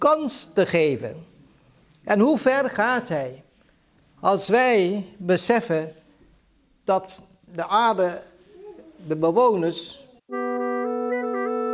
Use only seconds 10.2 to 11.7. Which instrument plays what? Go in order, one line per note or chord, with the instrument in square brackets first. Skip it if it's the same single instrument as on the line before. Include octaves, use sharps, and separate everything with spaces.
[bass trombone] B3 [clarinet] G4
[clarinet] G4
A4
B4
A4
G4
A4